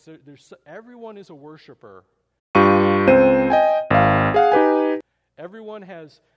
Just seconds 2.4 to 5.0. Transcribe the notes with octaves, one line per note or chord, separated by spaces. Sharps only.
G2 F4 G4 C#6 D#7
C#2 C4 C5 D#7
D#5 G5 G#5
G#1 F5
G#4 F5 F#5
D#4 G4 B4 G#5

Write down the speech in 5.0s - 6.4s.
Everyone has,